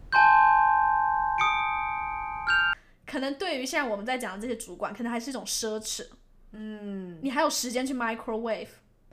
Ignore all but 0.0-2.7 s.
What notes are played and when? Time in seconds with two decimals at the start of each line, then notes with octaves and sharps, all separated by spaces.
0.12 G#5 A5 C6 G6
1.38 D#6 C#7 D7
2.47 F6 G6 F7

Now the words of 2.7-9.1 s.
可能对于现在我们在讲的这些主管，可能还是一种奢侈。嗯，你还有时间去 microwave，